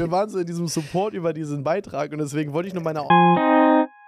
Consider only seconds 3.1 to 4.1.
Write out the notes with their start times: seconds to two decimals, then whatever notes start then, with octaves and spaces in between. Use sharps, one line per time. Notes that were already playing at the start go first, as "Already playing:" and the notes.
Already playing: F3 G#5 C6
3.36 C4 D#4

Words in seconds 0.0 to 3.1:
wir waren so in diesem Support über diesen Beitrag und deswegen wollte ich nur meine